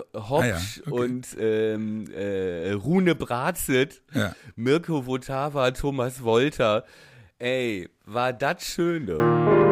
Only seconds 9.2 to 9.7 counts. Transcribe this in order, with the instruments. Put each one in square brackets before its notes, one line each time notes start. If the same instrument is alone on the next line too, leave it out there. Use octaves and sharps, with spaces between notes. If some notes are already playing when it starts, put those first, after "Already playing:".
Already playing: [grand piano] A#2 A#3 [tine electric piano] D#3
[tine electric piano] G#3
[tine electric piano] G3 [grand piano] F4